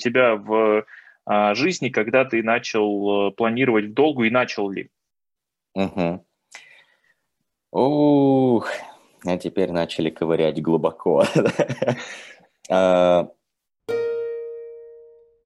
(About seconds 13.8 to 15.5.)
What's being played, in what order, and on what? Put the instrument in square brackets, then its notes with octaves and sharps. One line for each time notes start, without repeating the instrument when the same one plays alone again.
[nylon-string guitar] A#4 D#5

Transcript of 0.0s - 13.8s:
тебя в а, жизни, когда ты начал э, планировать в долгу и начал ли? Угу. Ух, а теперь начали ковырять глубоко. А,